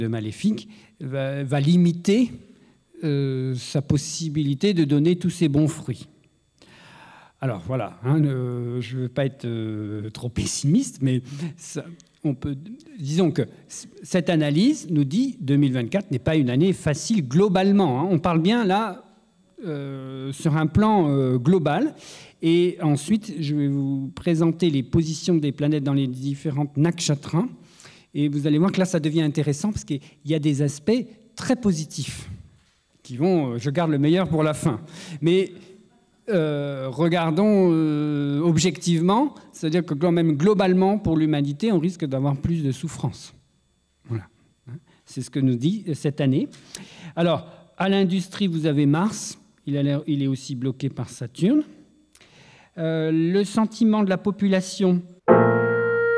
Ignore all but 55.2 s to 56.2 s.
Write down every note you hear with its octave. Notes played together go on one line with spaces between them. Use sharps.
A#2 F3 A3 A#4